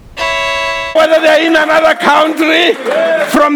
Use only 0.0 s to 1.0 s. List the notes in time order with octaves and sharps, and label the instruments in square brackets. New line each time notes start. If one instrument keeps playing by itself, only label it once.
[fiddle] E4 C#5